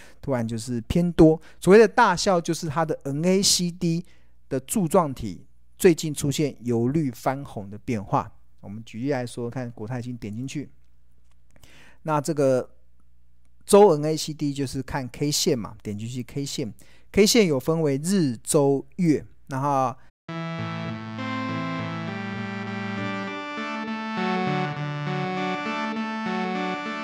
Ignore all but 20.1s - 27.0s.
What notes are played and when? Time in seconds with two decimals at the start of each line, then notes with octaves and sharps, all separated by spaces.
20.29 E3
20.58 A2
20.88 A2
21.18 C4
21.48 E3
21.78 A2
22.07 G3
22.37 A2
22.67 G3
22.98 D4
23.27 D4
23.57 A3
23.87 A3
24.17 F#3
24.47 D3
24.76 D3
25.06 F#3
25.37 D4
25.66 A3
25.96 A3
26.26 F#3
26.55 D4
26.86 A3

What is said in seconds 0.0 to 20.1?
突然就是偏多。所谓的大笑，就是它的 NACD 的柱状体最近出现由绿翻红的变化。我们举例来说，看国泰金点进去，那这个 周 NACD 就是看 K 线嘛，点进去 K 线。K 线有分为日、周、月，然后，